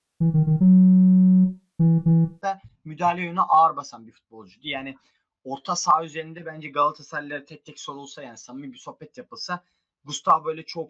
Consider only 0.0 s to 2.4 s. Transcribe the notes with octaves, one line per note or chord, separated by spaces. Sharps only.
E3
D#3
D#3
F#3
E3
E3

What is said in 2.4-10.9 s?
da müdahale yönü ağır basan bir futbolcuydu. Yani orta saha üzerinde bence Galatasaraylılara tek tek sorulsa yani samimi bir sohbet yapılsa Gustavo böyle çok